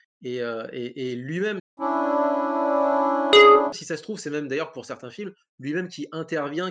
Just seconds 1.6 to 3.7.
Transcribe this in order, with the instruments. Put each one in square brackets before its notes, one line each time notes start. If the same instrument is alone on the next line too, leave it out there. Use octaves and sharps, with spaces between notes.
[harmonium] C#4 D4 E4
[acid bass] G#4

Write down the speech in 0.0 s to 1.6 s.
et, heu, et, et lui-même,